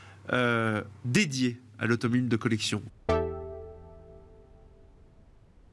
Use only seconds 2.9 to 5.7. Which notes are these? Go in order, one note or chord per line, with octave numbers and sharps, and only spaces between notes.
E2 G4 A4 E5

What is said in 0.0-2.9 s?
euh, dédié à l'automobile de collection.